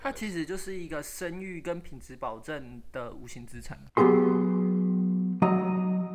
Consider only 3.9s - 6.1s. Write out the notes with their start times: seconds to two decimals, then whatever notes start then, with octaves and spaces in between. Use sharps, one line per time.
3.97 F#3 B3 G4 G#4 C6
5.42 F#3 D#5 A#5